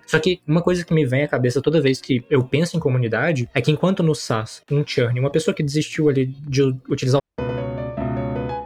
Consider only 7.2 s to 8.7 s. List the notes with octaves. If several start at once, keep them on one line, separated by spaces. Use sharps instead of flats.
C#2 B2 B4
B4
C#5
D5
C#2 B2 E5
C#5
B4
G#5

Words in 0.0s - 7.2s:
Só que uma coisa que me vem à cabeça toda vez que eu penso em comunidade é que enquanto no SaaS, um churn, uma pessoa que desistiu ali de utilizar